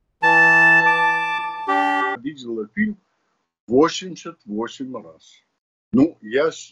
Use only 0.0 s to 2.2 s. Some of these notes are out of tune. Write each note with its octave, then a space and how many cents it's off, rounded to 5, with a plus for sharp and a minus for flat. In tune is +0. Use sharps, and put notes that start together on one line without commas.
E3 +0 A5 +0
A5 +0 D6 +0
D4 -40 G4 -10